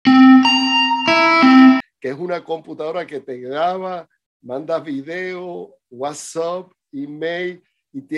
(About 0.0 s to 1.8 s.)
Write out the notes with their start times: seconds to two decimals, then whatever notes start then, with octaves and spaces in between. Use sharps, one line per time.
0.07 C4
0.45 A#5
1.08 E4
1.42 C4